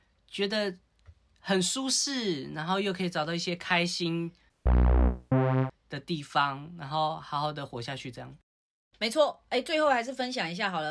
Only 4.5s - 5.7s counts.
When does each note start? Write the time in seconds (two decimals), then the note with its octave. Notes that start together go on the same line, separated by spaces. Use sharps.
4.66 B1
5.31 C3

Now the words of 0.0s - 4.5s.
觉得。很舒适，然后又可以找到一些开心